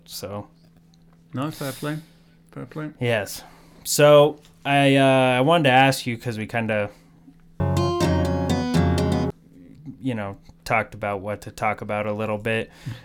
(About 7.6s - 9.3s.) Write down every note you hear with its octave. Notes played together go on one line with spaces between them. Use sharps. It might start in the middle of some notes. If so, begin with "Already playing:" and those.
Already playing: F#2 C#3 F3
F4
F2 C#3 F#3 D#4
C#4
B3
F2 C#3 F#3 A#3
G#3
B3